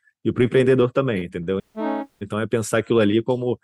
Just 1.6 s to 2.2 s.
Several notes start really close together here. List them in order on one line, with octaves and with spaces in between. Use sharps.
A3 D#4 C#4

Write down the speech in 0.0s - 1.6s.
E para o empreendedor também, entendeu?